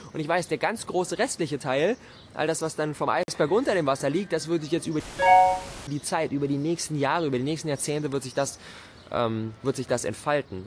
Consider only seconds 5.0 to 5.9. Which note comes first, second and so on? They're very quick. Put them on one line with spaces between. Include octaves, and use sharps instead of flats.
C#5 A#5 F#5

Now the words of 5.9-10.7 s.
die Zeit, über die nächsten Jahre, über die nächsten Jahrzehnte wird sich das ähm, wird sich das entfalten.